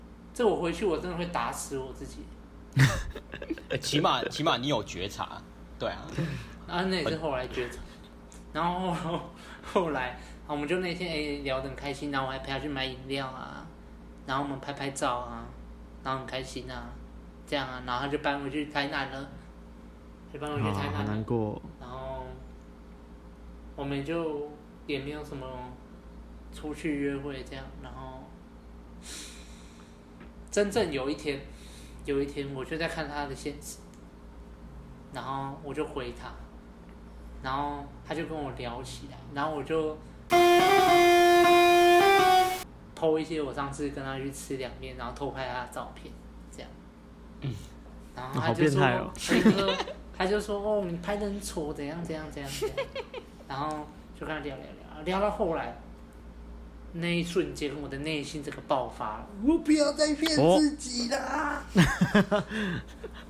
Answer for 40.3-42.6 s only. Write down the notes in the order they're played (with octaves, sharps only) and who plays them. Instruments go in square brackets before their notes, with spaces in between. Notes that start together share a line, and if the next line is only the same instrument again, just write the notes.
[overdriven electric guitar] F4
F#4
G4
F#4
F4
F4
G4
F#4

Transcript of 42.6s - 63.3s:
po 一些我上次跟他去吃凉面，然后偷拍他的照片，这样，嗯，然后他就说，哦、他就说，他就说，哦，你拍的很丑，怎样怎样怎样怎样，然后就跟他聊聊聊，聊到后来，那一瞬间，我的内心这个爆发了，我不要再骗自己啦。